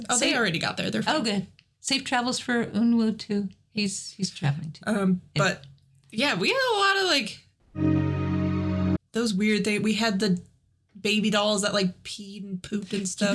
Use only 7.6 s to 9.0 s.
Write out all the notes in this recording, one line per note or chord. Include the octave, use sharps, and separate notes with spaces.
F#2 C#3 F#3 D#4 D#5